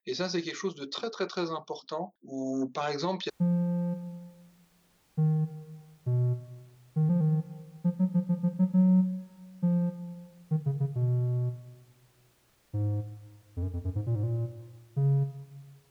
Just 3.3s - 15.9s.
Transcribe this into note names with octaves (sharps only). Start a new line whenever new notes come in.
F3
D#3
B2
D#3
F3
D#3
F3
F#3
F3
F3
F3
F#3
F#3
F3
D#3
C#3
C#3
B2
G#2
F2
F#2
F2
F#2
G#2
A#2
G#2
A#2
C#3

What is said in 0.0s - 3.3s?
Et ça, c'est quelque chose de très très très important où, par exemple, il y